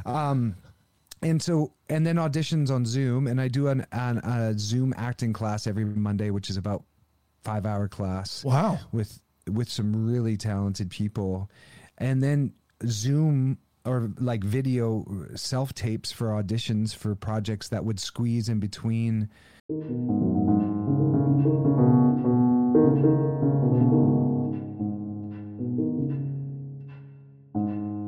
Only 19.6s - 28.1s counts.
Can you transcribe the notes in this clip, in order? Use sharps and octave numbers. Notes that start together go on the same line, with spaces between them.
D#3
B2
G#2
F#2
G#2
G#2
C#3
D#3
C#3
C#3
D#3
C#3
B2
B2
D#3
C#3
D#3
C#3
B2
B2
C#3
D#3
G#2
G#2
B2
D#3
C#3
G#2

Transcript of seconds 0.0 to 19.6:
Um, and so and then auditions on Zoom, and I do an, an a Zoom acting class every Monday, which is about five hour class Wow. with with some really talented people and then zoom or like video self tapes for auditions for projects that would squeeze in between